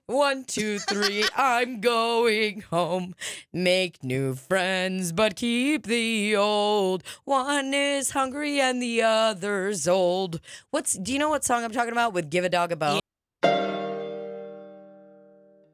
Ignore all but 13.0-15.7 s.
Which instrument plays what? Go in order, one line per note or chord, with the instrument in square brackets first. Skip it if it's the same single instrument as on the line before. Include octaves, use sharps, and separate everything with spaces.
[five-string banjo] D#3 G3 F5